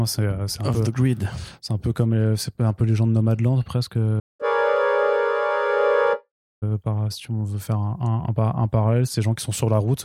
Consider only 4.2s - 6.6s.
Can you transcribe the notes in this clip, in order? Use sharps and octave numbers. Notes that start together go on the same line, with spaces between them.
G#4 A#4 B4 C#5 D5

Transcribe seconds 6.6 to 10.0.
par, si on veut faire un, un, parallèle, ces gens qui sont sur la route